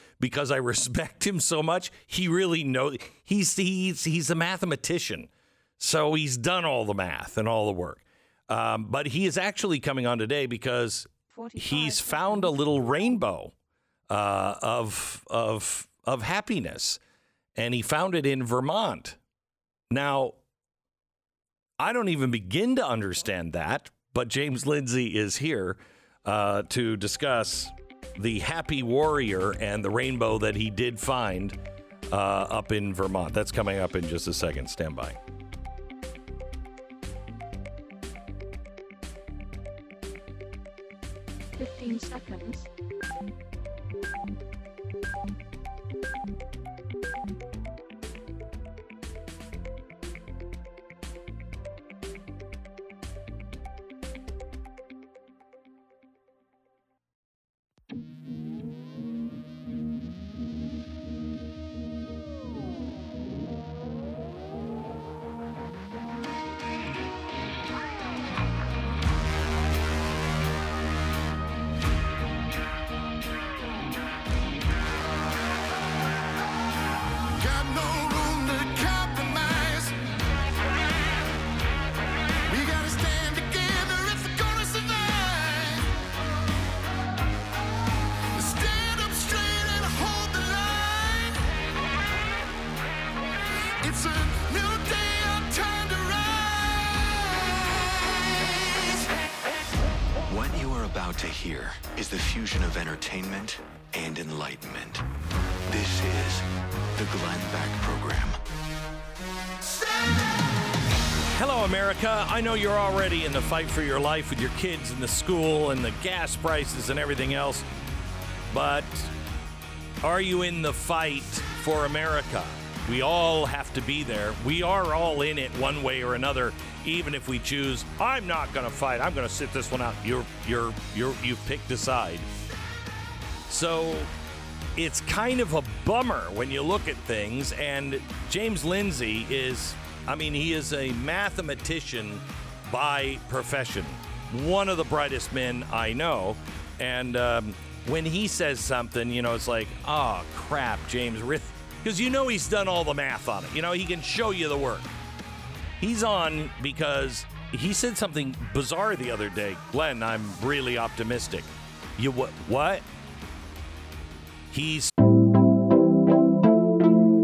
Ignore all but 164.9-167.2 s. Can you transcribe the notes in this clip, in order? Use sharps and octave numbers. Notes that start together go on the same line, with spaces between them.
A2 G3 C4 E4
A2 G3 C4 E4
E3 G3 C4 E4
E3 G3 C4 E4
F3 A3 E4
F3 A3 E4